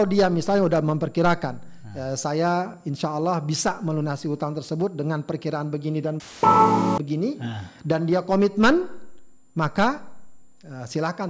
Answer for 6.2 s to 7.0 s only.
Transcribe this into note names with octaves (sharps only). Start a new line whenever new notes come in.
A2 F#3 A3 C#4 A4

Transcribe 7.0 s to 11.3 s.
begini Ah. dan dia komitmen maka eh, silakan